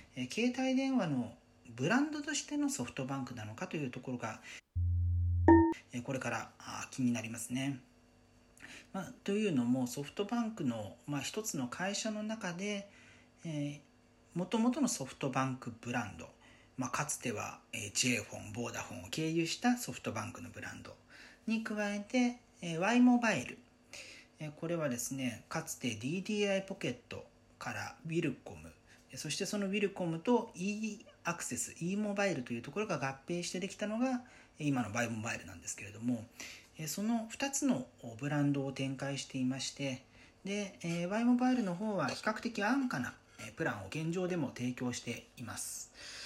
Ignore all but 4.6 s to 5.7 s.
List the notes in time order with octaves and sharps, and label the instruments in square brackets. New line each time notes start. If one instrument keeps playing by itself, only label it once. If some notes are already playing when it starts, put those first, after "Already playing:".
[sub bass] F2
[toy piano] E4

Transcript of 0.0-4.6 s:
え携帯電話のブランドとしてのソフトバンクなのかというところが